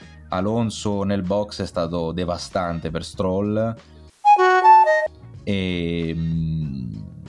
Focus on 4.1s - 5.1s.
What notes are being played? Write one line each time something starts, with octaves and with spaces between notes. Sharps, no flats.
G#5
F#4
A5
D#5